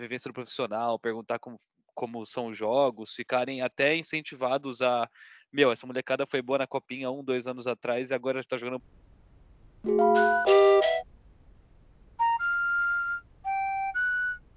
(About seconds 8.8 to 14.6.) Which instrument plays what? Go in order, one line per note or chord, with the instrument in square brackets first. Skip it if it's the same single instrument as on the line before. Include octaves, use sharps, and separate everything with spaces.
[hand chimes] A3 F#4 G#4
F5 B5
[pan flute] F#6
[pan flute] G4 [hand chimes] B4 D#5 G5
[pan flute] E5 [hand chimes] F#5
[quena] A#5
F6
G5
F#6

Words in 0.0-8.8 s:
a vivência do profissional, perguntar como, como são os jogos, ficarem até incentivados a. Meu, essa molecada foi boa na copinha um, dois anos atrás e agora está jogando